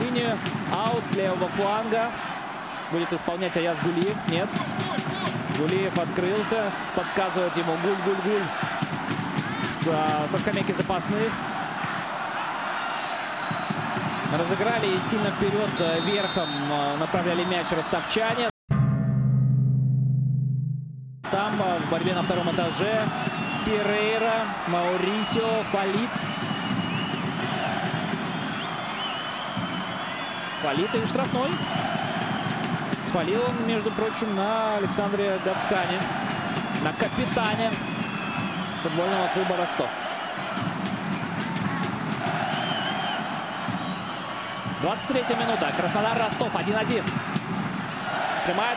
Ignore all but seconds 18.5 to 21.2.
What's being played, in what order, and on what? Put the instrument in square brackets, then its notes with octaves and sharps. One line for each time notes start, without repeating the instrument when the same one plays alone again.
[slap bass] C3 D#3 G3 G#3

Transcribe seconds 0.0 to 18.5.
линию. Аут с левого фланга. Будет исполнять Аяс Гулиев. Нет. Гулиев открылся. Подсказывает ему Гуль-Гуль-Гуль со, со скамейки запасных. Разыграли сильно вперед э, верхом э, направляли мяч ростовчане.